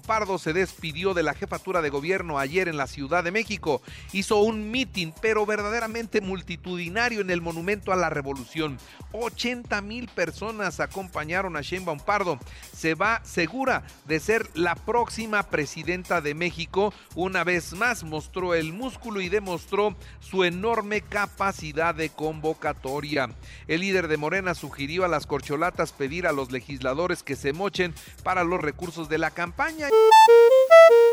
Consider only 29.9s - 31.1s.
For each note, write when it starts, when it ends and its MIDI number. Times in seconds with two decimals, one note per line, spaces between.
29.91 30.08 69
30.12 30.24 81
30.28 30.47 70
30.50 30.63 72
30.71 30.86 76
30.90 31.10 70